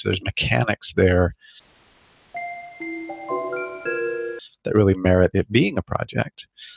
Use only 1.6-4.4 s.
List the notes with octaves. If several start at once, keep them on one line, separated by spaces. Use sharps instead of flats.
F5 C7
E4 C7
D5 G5
D4 F#4 B4 E5 C6
F6 D7
F4 A#4 B4 F6 G#6 E7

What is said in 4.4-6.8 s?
that really merit it being a project.